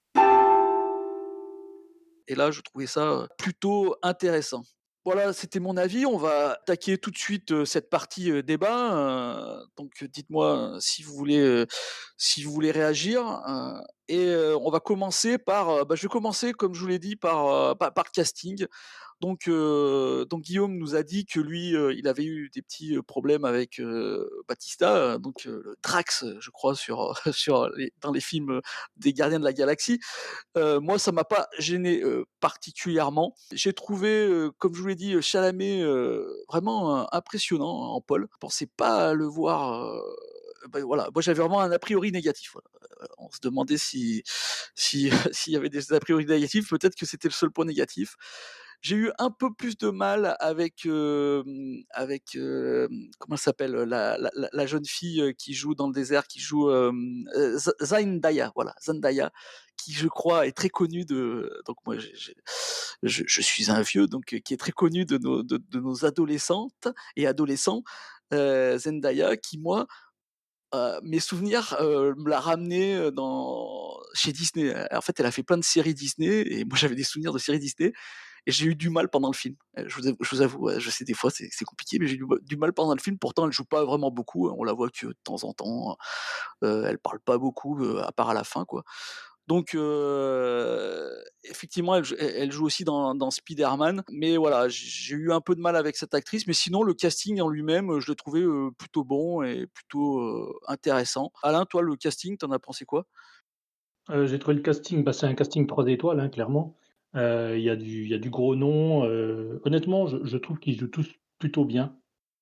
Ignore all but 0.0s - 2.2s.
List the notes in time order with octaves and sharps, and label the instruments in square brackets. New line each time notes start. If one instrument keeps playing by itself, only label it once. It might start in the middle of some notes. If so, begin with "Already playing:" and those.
[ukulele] E4 F4 G4 A5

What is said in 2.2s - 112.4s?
Et là, je trouvais ça plutôt intéressant. Voilà, c'était mon avis. On va attaquer tout de suite cette partie débat. donc, dites-moi si vous voulez, si vous voulez réagir. Et euh, on va commencer par, euh, bah, je vais commencer comme je vous l'ai dit par, euh, par, par casting. Donc, donc Guillaume nous a dit que lui, il avait eu des petits problèmes avec Batista, donc Drax, je crois, sur sur les, dans les films des Gardiens de la Galaxie. moi, ça m'a pas gêné particulièrement. J'ai trouvé, comme je vous l'ai dit, Chalamet vraiment impressionnant en Paul. Je pensais pas le voir ben voilà, moi j'avais vraiment un a priori négatif. Euh, on se demandait si si s'il y avait des a priori négatifs, peut-être que c'était le seul point négatif. J'ai eu un peu plus de mal avec euh, avec euh, comment s'appelle la, la, la, jeune fille qui joue dans le désert, qui joue euh, Zendaya, voilà Zendaya, qui je crois est très connue de donc moi je, je, suis un vieux donc qui est très connu de nos de, de nos adolescentes et adolescents Zendaya qui moi euh, mes souvenirs euh, me l'a ramené euh, dans chez Disney. En fait, elle a fait plein de séries Disney et moi j'avais des souvenirs de séries Disney et j'ai eu du mal pendant le film. Je vous avoue, je, vous avoue, je sais des fois c'est compliqué, mais j'ai eu du mal pendant le film. Pourtant, elle joue pas vraiment beaucoup. On la voit que de temps en temps. Euh, elle parle pas beaucoup, à part à la fin, quoi. Donc euh, effectivement, elle, joue aussi dans, Spider-Man, mais voilà, j'ai eu un peu de mal avec cette actrice, mais sinon le casting en lui-même, je l'ai trouvé euh, plutôt bon et plutôt euh, intéressant. Alain, toi, le casting, t'en as pensé quoi? J'ai trouvé le casting, bah, c'est un casting 3 étoiles, hein, clairement. Il y, a du, gros nom. honnêtement, je trouve qu'ils jouent tous plutôt bien.